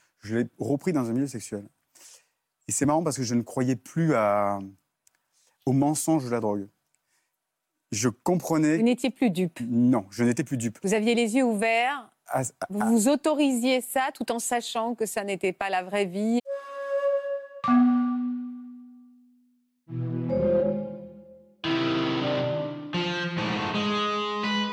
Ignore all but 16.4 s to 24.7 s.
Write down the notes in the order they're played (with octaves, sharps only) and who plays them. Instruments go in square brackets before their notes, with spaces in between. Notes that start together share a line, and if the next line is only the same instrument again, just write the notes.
[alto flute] C#5
[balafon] B3 D6
[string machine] B2 E3
[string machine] D#2 G3 F4 [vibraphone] G#3 C5 C#5
[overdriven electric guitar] C3 D#3 [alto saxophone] E4
[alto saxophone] D4
[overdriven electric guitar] F3
G#2 A3
G#3
B4